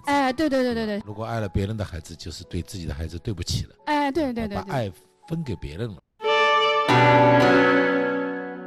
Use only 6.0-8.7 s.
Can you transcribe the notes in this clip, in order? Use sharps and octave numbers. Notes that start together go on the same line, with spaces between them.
A4 D5
B2 G3 C#4 D4
F#3 B3